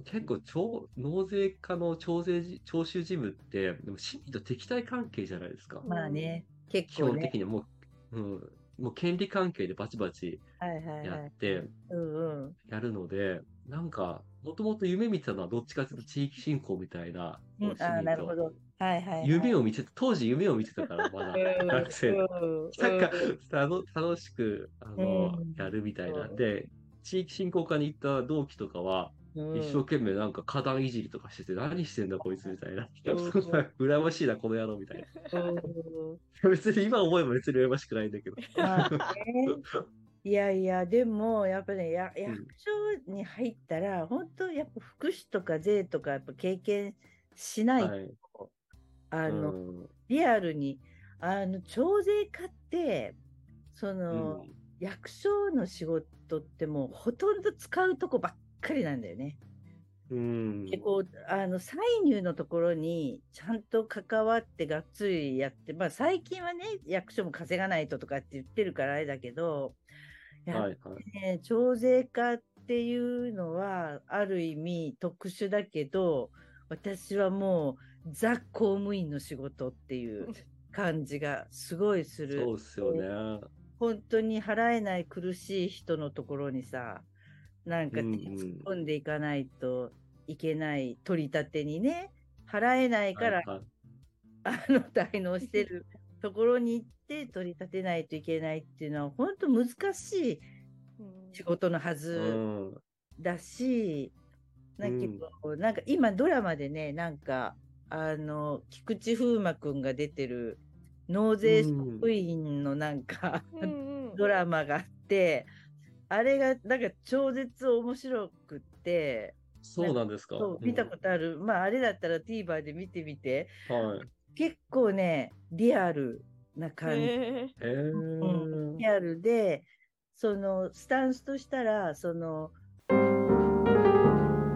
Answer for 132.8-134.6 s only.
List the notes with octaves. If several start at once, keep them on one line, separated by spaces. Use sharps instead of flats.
G#2 G3 C4 C5
D2 D3 G3 A#3
G#2 G3 A#3 A#4
G#4
G4
G#4
D2 D3 F3 G#3